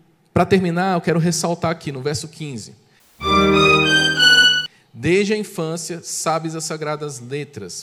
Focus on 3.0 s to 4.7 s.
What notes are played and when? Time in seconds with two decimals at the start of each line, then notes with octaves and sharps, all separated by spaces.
3.23 D#2 D#3 G3 D6
3.54 D#6
3.86 G6
4.18 F#6